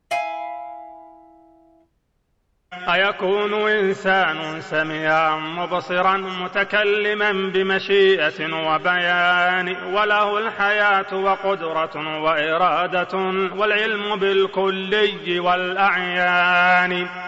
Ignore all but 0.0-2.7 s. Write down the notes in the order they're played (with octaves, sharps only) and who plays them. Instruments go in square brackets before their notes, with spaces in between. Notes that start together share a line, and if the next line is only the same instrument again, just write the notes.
[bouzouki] E4 F5 G#5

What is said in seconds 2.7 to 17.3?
أيكون إنسان سميعا مبصرا متكلما بمشيئة وبيان وله الحياة وقدرة وإرادة والعلم بالكلي والأعيان.